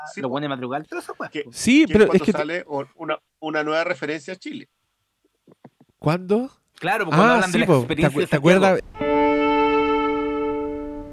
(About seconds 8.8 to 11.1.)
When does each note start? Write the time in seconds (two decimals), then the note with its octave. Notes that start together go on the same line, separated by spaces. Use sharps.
9.01 D4 A4